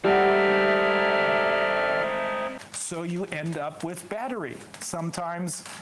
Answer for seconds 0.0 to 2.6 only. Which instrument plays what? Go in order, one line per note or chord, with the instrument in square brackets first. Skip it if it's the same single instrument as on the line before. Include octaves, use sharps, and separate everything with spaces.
[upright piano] G3 F#5 [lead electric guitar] C4 D#4 [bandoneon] A4 D5 F6 [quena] E5